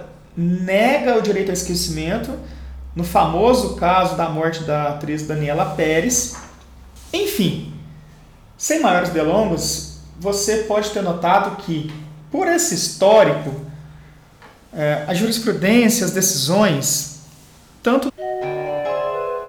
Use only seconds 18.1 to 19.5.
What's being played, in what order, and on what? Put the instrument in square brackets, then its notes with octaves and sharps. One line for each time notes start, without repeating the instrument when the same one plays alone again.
[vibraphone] F#4 F#5 [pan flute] D#5
[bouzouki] A2 D3 A#3 [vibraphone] D#5 [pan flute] G5
[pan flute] D5 [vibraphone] F#5
[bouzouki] G#4 E5 [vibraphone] C5 C6
[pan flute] B4